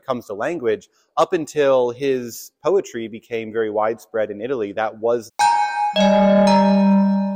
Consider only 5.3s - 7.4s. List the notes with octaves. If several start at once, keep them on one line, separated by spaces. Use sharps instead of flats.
G#5 A#5 G6
G3 D#5 G#5
A#5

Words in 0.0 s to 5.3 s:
it comes to language, up until his poetry became very widespread in Italy, that was